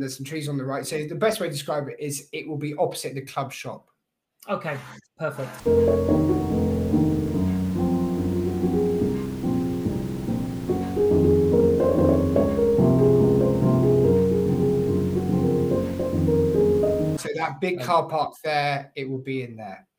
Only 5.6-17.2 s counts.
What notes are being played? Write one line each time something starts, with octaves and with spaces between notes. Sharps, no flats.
F1 A#4
C#5
D#2 D#3 C#5
F#4
F1
D#2 D#3
F#2
F3 C4
F#2
F4
F#4
F3 C4 F#4
G#4
C2
A#2 F3 C4
C2
A#2 F3 C4
F#1 F#4
G#4
F2 D#3
G#4
F#1 A#4
C5
C#5
F2 D#3 C5
C#5
C#2 C#5
A#4
C3 F3 A#3
G#4
C#2
C5
C3 F3 A#3 F4
G#4
F#2 A#4
G#4
C#3 F3 C4
G#4
F#2 F4
F#4
C#3 F3 C4
A#4
F#1 C5
C5
F2 D#3
A#4
F#1 G#4
D#5
D#3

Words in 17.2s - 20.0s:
So that big car park there, it will be in there.